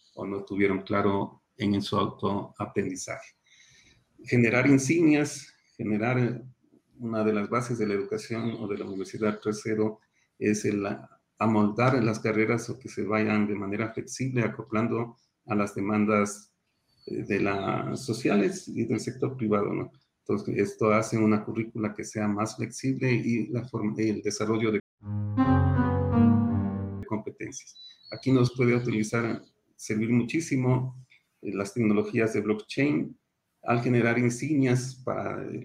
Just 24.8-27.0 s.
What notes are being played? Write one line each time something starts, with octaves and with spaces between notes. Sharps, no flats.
G#2
F#2 C#3 C4
F#2 C#3 B3
G#2 A#3
G2